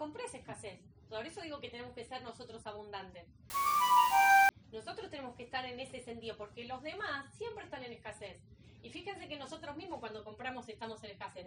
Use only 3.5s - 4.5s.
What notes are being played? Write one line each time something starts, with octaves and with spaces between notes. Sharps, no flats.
C#6
D6
B5
A#5
G5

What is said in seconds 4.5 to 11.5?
Nosotros tenemos que estar en ese sentido, porque los demás siempre están en escasez. Y fíjense que nosotros mismos cuando compramos estamos en escasez.